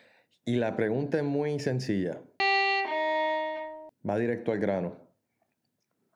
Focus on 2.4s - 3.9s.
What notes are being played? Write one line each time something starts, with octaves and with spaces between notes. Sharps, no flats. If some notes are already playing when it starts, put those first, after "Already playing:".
Already playing: G4
D#4